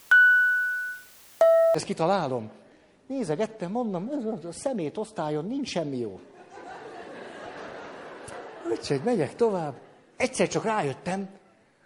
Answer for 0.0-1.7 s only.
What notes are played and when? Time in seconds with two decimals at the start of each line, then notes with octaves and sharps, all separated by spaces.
0.11 F#6
1.41 E5